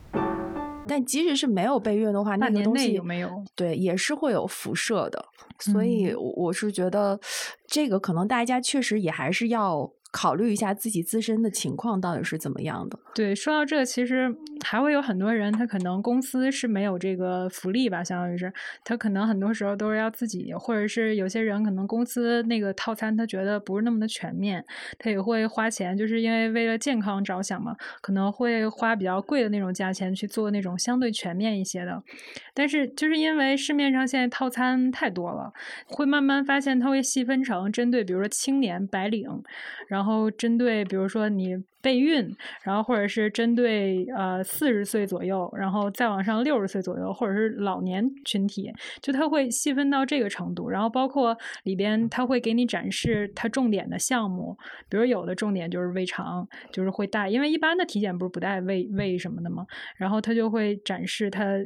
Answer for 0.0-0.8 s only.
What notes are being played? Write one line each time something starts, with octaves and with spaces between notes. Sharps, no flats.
C#2 A2 C#3 F#3 A5 D6
D4 A5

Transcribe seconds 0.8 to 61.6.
但即使是没有备孕的话，那个东西有没有？对，也是会有辐射的。所以我是觉得这个可能大家确实也还是要。考虑一下自己自身的情况到底是怎么样的。对，说到这，其实还会有很多人，他可能公司是没有这个福利吧，相当于是他可能很多时候都是要自己，或者是有些人可能公司那个套餐他觉得不是那么的全面，他也会花钱，就是因为为了健康着想嘛，可能会花比较贵的那种价钱去做那种相对全面一些的。但是就是因为市面上现在套餐太多了，会慢慢发现它会细分成针对，比如说青年、白领，然后。然后针对，比如说你备孕，然后或者是针对呃四十岁左右，然后再往上六十岁左右，或者是老年群体，就它会细分到这个程度。然后包括里边，它会给你展示它重点的项目，比如有的重点就是胃肠，就是会带，因为一般的体检不是不带胃胃什么的吗？然后它就会展示它